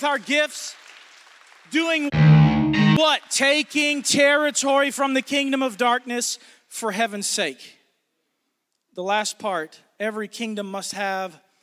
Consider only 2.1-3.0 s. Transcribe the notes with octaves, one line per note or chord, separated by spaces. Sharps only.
D2 D#3
D#4
D#3 G#3 A#5